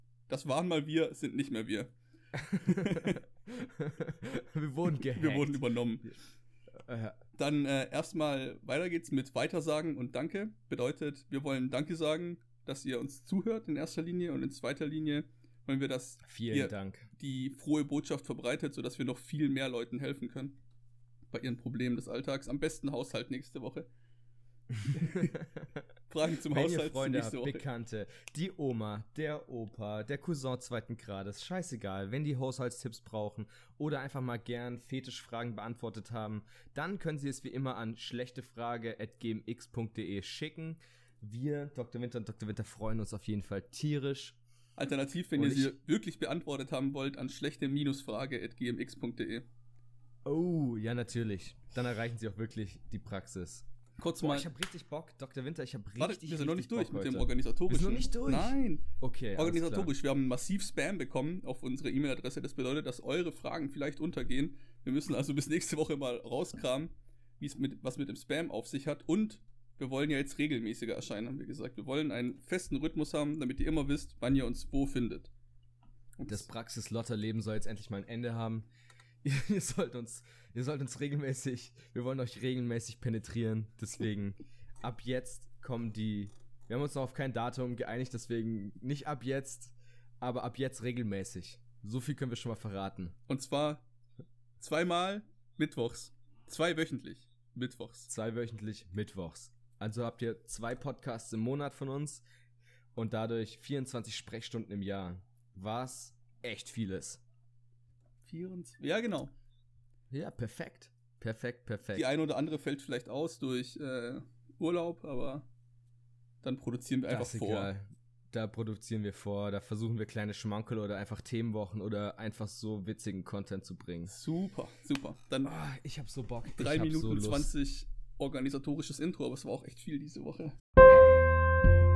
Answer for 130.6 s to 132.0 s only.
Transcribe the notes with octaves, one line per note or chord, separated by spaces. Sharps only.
E2 C5
F2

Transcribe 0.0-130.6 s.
Das waren mal wir, sind nicht mehr wir. wir wurden gehackt. Wir wurden übernommen. Dann äh, erstmal weiter geht's mit Weitersagen und Danke. Bedeutet, wir wollen Danke sagen, dass ihr uns zuhört in erster Linie und in zweiter Linie wollen wir, dass vielen ihr Dank. die frohe Botschaft verbreitet, sodass wir noch viel mehr Leuten helfen können bei ihren Problemen des Alltags. Am besten Haushalt nächste Woche. Fragen zum Wenn Haushalt ihr Freunde habt, Woche. Bekannte, die Oma, der Opa, der Cousin zweiten Grades, scheißegal, wenn die Haushaltstipps brauchen oder einfach mal gern Fetischfragen beantwortet haben, dann können sie es wie immer an schlechtefrage.gmx.de schicken. Wir, Dr. Winter und Dr. Winter, freuen uns auf jeden Fall tierisch. Alternativ, wenn Und ihr sie ich- wirklich beantwortet haben wollt, an schlechte-frage.gmx.de. Oh, ja, natürlich. Dann erreichen sie auch wirklich die Praxis. Kurz Boah, mal. ich hab richtig Bock, Dr. Winter, ich hab richtig, Warte, wir sind noch nicht durch Bock mit dem organisatorischen. Wir sind noch nicht durch? Nein. Okay, Organisatorisch, wir haben massiv Spam bekommen auf unsere E-Mail-Adresse. Das bedeutet, dass eure Fragen vielleicht untergehen. Wir müssen also bis nächste Woche mal rauskramen, wie es mit, was mit dem Spam auf sich hat. Und wir wollen ja jetzt regelmäßiger erscheinen, haben wir gesagt. Wir wollen einen festen Rhythmus haben, damit ihr immer wisst, wann ihr uns wo findet. Und Das Praxis-Lotter-Leben soll jetzt endlich mal ein Ende haben. Ihr, ihr sollt uns, ihr sollt uns regelmäßig, wir wollen euch regelmäßig penetrieren. Deswegen, ab jetzt kommen die, wir haben uns noch auf kein Datum geeinigt, deswegen nicht ab jetzt, aber ab jetzt regelmäßig. So viel können wir schon mal verraten. Und zwar zweimal mittwochs. Zwei wöchentlich. Mittwochs. Zweiwöchentlich, mittwochs. Also habt ihr zwei Podcasts im Monat von uns und dadurch 24 Sprechstunden im Jahr. Was echt vieles. 24. Ja, genau. Ja, perfekt. Perfekt, perfekt. Die eine oder andere fällt vielleicht aus durch äh, Urlaub, aber dann produzieren wir einfach das ist vor. egal. Da produzieren wir vor, da versuchen wir kleine Schmankel oder einfach Themenwochen oder einfach so witzigen Content zu bringen. Super, super. Dann Ah, ich hab so Bock. drei ich Minuten so Lust. 20 organisatorisches Intro, aber es war auch echt viel diese Woche.